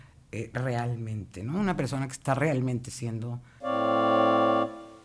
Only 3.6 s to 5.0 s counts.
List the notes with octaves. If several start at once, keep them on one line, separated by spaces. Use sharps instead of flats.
A2 C4 C#5 D5 F5